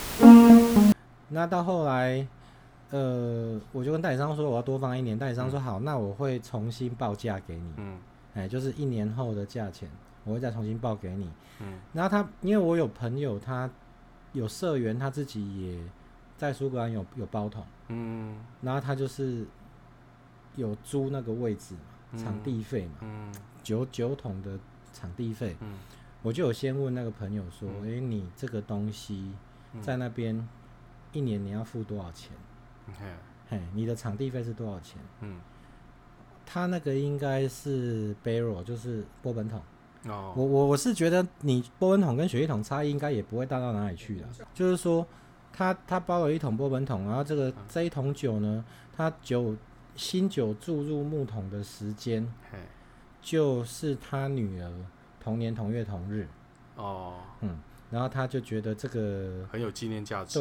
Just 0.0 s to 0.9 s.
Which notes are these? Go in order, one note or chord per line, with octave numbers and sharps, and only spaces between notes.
A#3 C#4
A#3
G#3